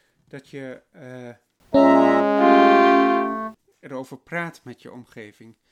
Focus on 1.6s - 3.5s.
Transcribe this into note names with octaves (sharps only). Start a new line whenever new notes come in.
A#2 G#3 C#4 E5 A#5
A3 F4 G4